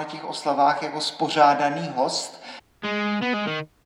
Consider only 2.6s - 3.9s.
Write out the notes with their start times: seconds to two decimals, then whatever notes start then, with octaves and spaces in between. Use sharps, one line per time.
2.83 G#3
3.22 B3
3.33 G#3
3.46 D#3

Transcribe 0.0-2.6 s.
těch oslavách jako spořádaný host,